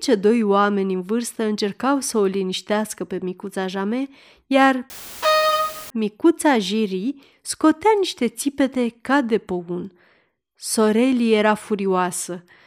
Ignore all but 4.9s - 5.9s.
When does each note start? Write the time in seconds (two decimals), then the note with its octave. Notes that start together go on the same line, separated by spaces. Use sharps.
5.23 D#5